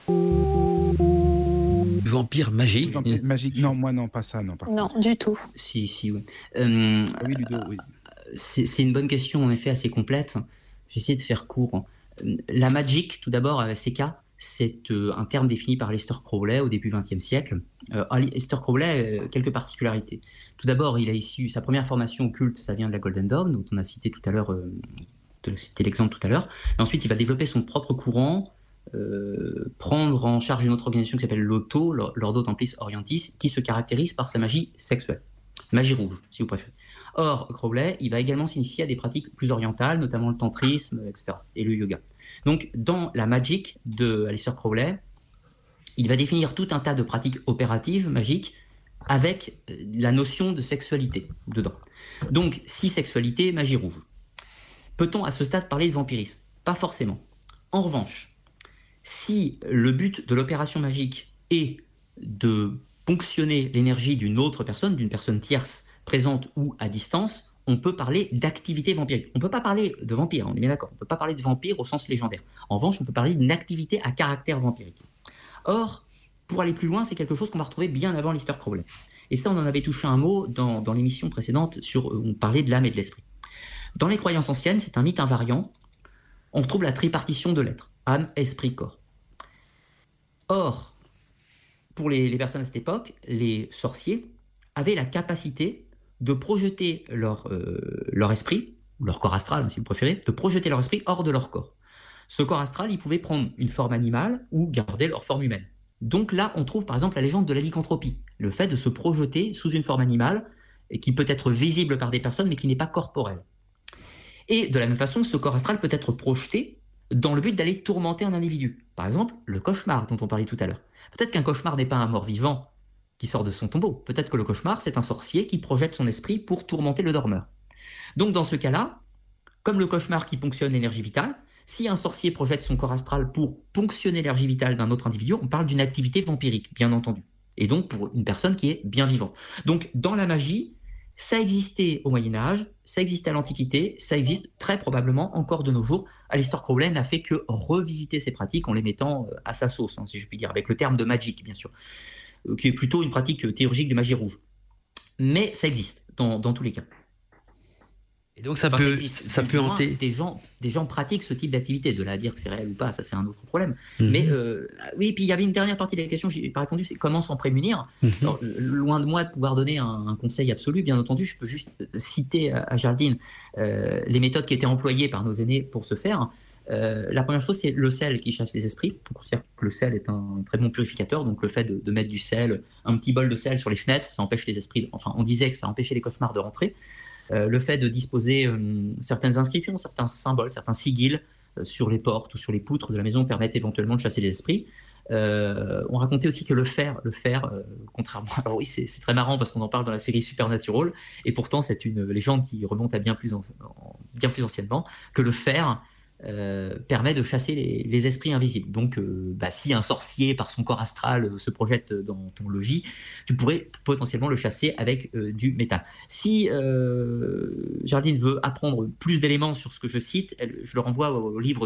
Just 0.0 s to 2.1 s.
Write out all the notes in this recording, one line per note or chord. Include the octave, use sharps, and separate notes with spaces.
F3 G4
D2
F3
D#2
F3 F4
D2
F3
G2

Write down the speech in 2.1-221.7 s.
vampire magique? Magique? Non, moi non, pas ça, non. non, du tout. Si, si, oui. Ah oui, Ludo, oui c'est une bonne question, en effet, assez complète. J'essaie de faire court. La magic, tout d'abord, CK, c'est euh, un terme défini par Lester Crowley au début XXe siècle. Euh, Lester Crowley quelques particularités. Tout d'abord, il a issu sa première formation occulte, ça vient de la Golden Dawn, dont on a cité tout à l'heure, euh, cité l'exemple tout à l'heure. Ensuite, il va développer son propre courant, euh, prendre en charge une autre organisation qui s'appelle l'Auto, l'Ordo Templis Orientis, qui se caractérise par sa magie sexuelle, magie rouge, si vous préférez. Or, Crowley, il va également s'initier à des pratiques plus orientales, notamment le tantrisme, etc., et le yoga. Donc, dans la magic de Alistair Crowley, il va définir tout un tas de pratiques opératives, magiques, avec euh, la notion de sexualité dedans. Donc, si sexualité, magie rouge. Peut-on à ce stade parler de vampirisme? Pas forcément. En revanche, si le but de l'opération magique est de ponctionner l'énergie d'une autre personne, d'une personne tierce, présente ou à distance, on peut parler d'activité vampirique. On ne peut pas parler de vampire, on est bien d'accord. On ne peut pas parler de vampire au sens légendaire. En revanche, on peut parler d'une activité à caractère vampirique. Or, pour aller plus loin, c'est quelque chose qu'on va retrouver bien avant l'Easter Crowley. Et ça, on en avait touché un mot dans, l'émission précédente sur on parlait de l'âme et de l'esprit. Dans les croyances anciennes, c'est un mythe invariant. On retrouve la tripartition de l'être âme, esprit, corps. Or, pour les personnes à cette époque, les sorciers avaient la capacité de projeter leur, euh, leur esprit, leur corps astral, si vous préférez, de projeter leur esprit hors de leur corps. Ce corps astral, il pouvait prendre une forme animale ou garder leur forme humaine. Donc là, on trouve par exemple la légende de la lycanthropie, le fait de se projeter sous une forme animale et qui peut être visible par des personnes mais qui n'est pas corporelle. Et de la même façon, ce corps astral peut être projeté dans le but d'aller tourmenter un individu. Par exemple, le cauchemar dont on parlait tout à l'heure. Peut-être qu'un cauchemar n'est pas un mort vivant, qui sort de son tombeau. Peut-être que le cauchemar, c'est un sorcier qui projette son esprit pour tourmenter le dormeur. Donc dans ce cas-là, comme le cauchemar qui ponctionne l'énergie vitale, si un sorcier projette son corps astral pour ponctionner l'énergie vitale d'un autre individu, on parle d'une activité vampirique, bien entendu. Et donc pour une personne qui est bien vivante. Donc dans la magie, ça existait au Moyen Âge, ça existait à l'Antiquité, ça existe très probablement encore de nos jours. Alistair Crowley n'a fait que revisiter ces pratiques en les mettant euh, à sa sauce, hein, si je puis dire, avec le terme de magic, bien sûr. Euh, qui est plutôt une pratique théurgique de magie rouge. Mais ça existe dans, dans tous les cas. Et donc ça peut, existe. ça peut hanter. Des gens, des gens pratiquent ce type d'activité. De là à dire que c'est réel ou pas, ça c'est un autre problème. Mhm. Mais euh, oui, puis il y avait une dernière partie de la question, j'ai pas répondu, c'est comment s'en prémunir. Mhm. Alors, euh, loin de moi de pouvoir donner un, un conseil absolu, bien entendu, je peux juste citer à, à Jardine euh, les méthodes qui étaient employées par nos aînés pour ce faire. Euh, la première chose, c'est le sel qui chasse les esprits. On considère que le sel est un très bon purificateur, donc le fait de, mettre du sel, un petit bol de sel sur les fenêtres, ça empêche les esprits. Enfin, on disait que ça empêchait les cauchemars de rentrer. Euh, le fait de disposer euh, certaines inscriptions, certains symboles, certains sigils sur les portes ou sur les poutres de la maison permettent éventuellement de chasser les esprits. On racontait aussi que le fer, le fer, contrairement, alors oui, c'est très marrant parce qu'on en parle dans la série Supernatural, et pourtant c'est une légende qui remonte à bien plus, en- en- bien plus anciennement, que le fer euh, permet de chasser les, esprits invisibles. Donc, euh, bah, si un sorcier par son corps astral euh, se projette dans ton logis, tu pourrais potentiellement le chasser avec du métal. Si Jardine veut apprendre plus d'éléments sur ce que je cite, je le renvoie au livre